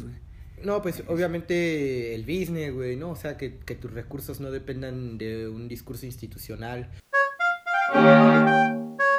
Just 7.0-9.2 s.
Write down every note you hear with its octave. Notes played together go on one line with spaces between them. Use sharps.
C#5
F5
F5
G5
F5
D#3 A#3 C#4 G4 G5
F5
D#5
F5
G5
C#5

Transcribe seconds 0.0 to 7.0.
güey. No, pues obviamente el business, güey, ¿no? O sea, que, que tus recursos no dependan de un discurso institucional.